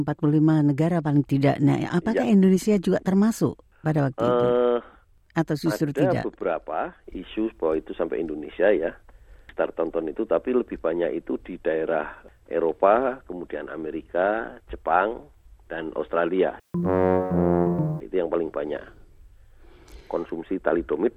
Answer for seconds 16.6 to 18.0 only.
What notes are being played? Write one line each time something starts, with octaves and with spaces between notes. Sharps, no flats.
F3
F#2 F#3
F2 F3
F3
D#3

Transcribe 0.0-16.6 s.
45 negara paling tidak. Nah, apakah Ya. Indonesia juga termasuk pada waktu itu? Eh, Atau justru ada tidak? beberapa isu bahwa itu sampai Indonesia ya. Start tonton itu, tapi lebih banyak itu di daerah Eropa, kemudian Amerika, Jepang, dan Australia.